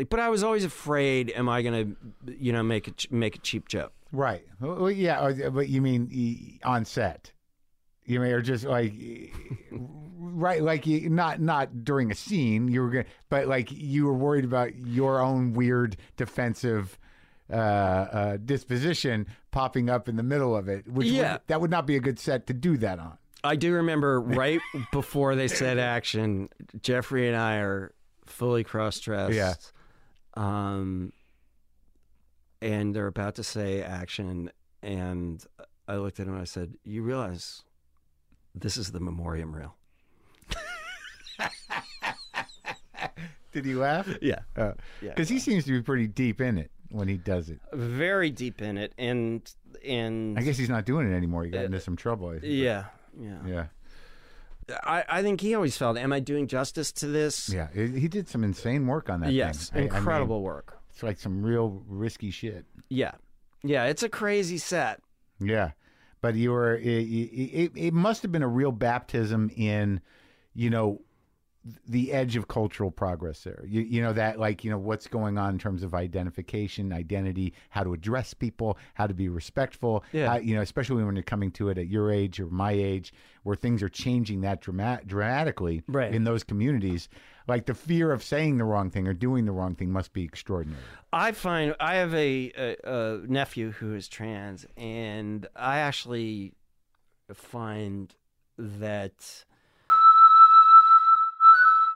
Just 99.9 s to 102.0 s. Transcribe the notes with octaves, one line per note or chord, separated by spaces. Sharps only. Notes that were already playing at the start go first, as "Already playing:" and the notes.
Already playing: E6
E6
F#6
E6